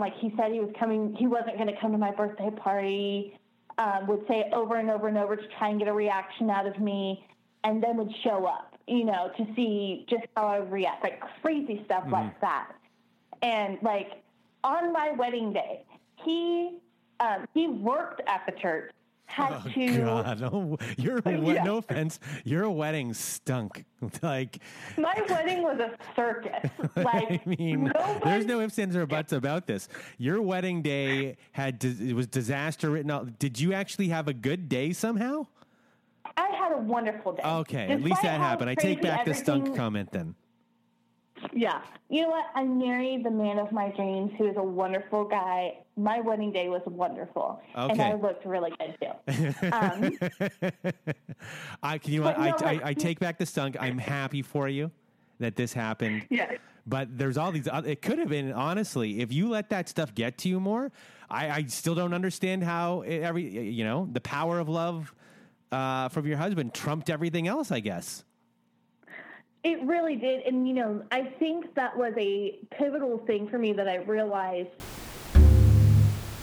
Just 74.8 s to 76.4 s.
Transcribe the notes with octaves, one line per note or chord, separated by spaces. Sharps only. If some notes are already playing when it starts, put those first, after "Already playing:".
D2 G#2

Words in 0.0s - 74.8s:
Like he said he was coming, he wasn't going to come to my birthday party. Um, would say over and over and over to try and get a reaction out of me, and then would show up, you know, to see just how I would react, like crazy stuff mm-hmm. like that. And like on my wedding day, he um, he worked at the church. Had oh, to. God. Oh, your yeah. no offense, your wedding stunk. like my wedding was a circus. Like I mean, nobody... there's no ifs ands or buts about this. Your wedding day had it was disaster written out. Did you actually have a good day somehow? I had a wonderful day. Okay, Despite at least that happened. I take back the stunk comment then. Yeah. You know what? I married the man of my dreams who is a wonderful guy. My wedding day was wonderful. Okay. And I looked really good too. Um, I can you I, no, I, I, I, take back the stunk. I'm happy for you that this happened. Yeah. But there's all these it could have been honestly, if you let that stuff get to you more, I, I still don't understand how every you know, the power of love uh, from your husband trumped everything else, I guess. It really did. And, you know, I think that was a pivotal thing for me that I realized